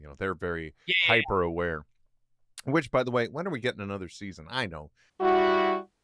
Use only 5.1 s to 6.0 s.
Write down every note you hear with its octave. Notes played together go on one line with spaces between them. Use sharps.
G3 E4 F#4